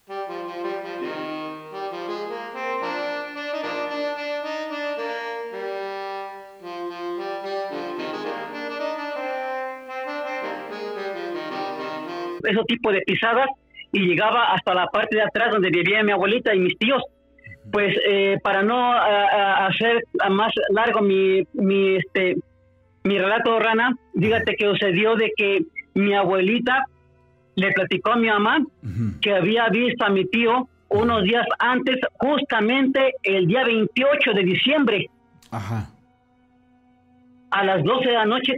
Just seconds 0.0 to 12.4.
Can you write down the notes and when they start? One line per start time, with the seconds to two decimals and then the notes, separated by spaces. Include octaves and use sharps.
0.10 G3
0.28 F3
0.47 F3
0.64 G3
0.83 F3
1.01 C3 D#3
1.74 G3
1.92 F3
2.09 G#3
2.28 A#3
2.54 C4
2.82 F3 A#3 D4
3.36 D4
3.53 D#4
3.64 F3 A#3 D4
3.91 D4
4.18 D4
4.45 D#4
4.72 D4
4.99 A#3
5.54 G3
6.63 F3
6.90 F3
7.17 G3
7.44 G3
7.71 D3 F3
7.98 C3 D#3
8.14 G#3
8.25 D#3 G3 A#3
8.52 D4
8.69 D4
8.79 D#4
8.98 D4
9.16 C4
9.88 C4
10.07 D4
10.25 C4
10.43 D#3 G3 A#3
10.70 G#3
10.97 G3
11.15 F3
11.34 D#3
11.51 C3 D#3 G3
11.78 C3 D#3
12.06 F3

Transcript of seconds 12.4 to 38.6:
esos tipos de pisadas y llegaba hasta la parte de atrás donde vivía mi abuelita y mis tíos. Pues eh, para no a- a- hacer más largo mi, mi, este, mi relato, Rana, dígate que sucedió de que mi abuelita le platicó a mi mamá que había visto a mi tío unos días antes, justamente el día 28 de diciembre, Ajá. a las 12 de la noche,